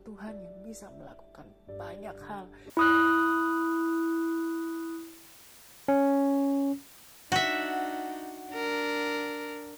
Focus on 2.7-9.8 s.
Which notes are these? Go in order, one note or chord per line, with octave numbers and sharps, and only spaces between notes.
E4 D#6 F#6
C#4
D4 D#4 F#4 E5 F#5
D4 A#4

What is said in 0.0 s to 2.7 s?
Tuhan yang bisa melakukan banyak hal.